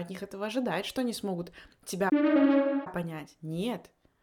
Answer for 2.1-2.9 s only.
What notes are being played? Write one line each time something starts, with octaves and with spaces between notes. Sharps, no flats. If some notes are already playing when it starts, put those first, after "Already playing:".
D4
D#4
C#4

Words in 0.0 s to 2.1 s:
от них этого ожидать, что они смогут тебя